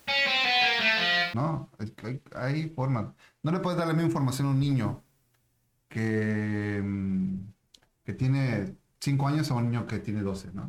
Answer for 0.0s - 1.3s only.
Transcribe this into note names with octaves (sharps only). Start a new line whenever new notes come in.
C#4
C4
B3
A#3
A3
F3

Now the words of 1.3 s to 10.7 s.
No, hay, hay formas. No le puedes dar la misma información a un niño que, mm, que tiene 5 años a un niño que tiene 12, ¿no?